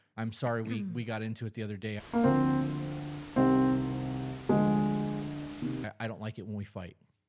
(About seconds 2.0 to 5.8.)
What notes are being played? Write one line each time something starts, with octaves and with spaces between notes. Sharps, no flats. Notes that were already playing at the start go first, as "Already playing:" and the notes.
A#3
D2 D3 F3 C4
C2 C3 D#3 C4
D2 D3 F3 G#3
C3 D#3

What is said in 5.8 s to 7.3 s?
I, I don't like it when we fight.